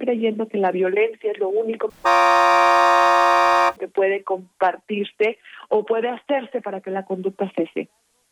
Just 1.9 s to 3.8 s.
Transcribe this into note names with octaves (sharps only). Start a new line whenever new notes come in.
F4 C#5 G5 A#5 D6 D#6